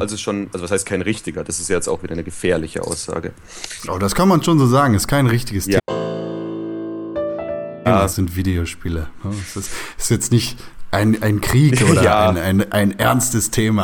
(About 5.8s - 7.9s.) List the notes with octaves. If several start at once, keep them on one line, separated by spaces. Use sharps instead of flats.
A1 A2 E3 B3 C5
D5
E5
D5